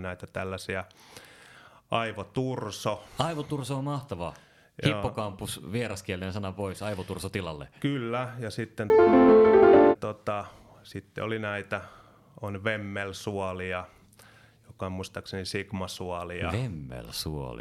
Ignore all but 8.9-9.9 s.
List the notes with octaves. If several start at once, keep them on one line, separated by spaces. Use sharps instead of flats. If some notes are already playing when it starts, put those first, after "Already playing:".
Already playing: A4
F4
A3
C4
A3
A4
G4
F4
D4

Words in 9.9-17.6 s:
tota, sitten oli näitä, on vemmelsuolia, joka on muistaakseni sigmasuolia. Vemmelsuoli,